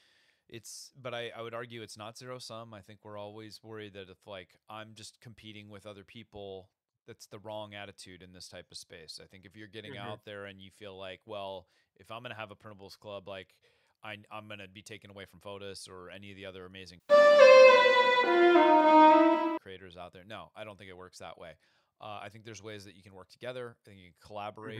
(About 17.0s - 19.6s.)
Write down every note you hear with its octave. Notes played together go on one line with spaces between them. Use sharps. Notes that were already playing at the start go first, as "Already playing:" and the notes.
D5
C5
B4
F4
D#4
D#4
E4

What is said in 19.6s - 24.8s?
creators out there. No, I don't think it works that way. Uh, I think there's ways that you can work together. I think you can collaborate.